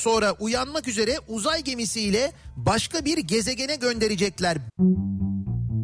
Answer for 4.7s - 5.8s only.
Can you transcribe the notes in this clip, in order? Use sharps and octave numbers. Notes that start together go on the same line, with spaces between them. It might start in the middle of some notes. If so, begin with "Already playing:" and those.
F#3
G2
G2
A#1
A2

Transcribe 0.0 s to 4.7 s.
sonra uyanmak üzere uzay gemisiyle başka bir gezegene gönderecekler